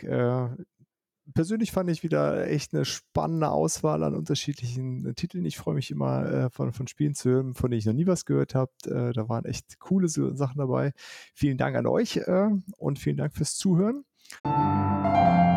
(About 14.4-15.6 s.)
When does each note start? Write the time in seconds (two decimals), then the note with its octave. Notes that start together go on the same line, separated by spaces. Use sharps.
14.45 D3 A5
14.60 G2
14.75 G2
14.90 G2
15.04 C3 F5
15.15 F2 G5
15.25 F5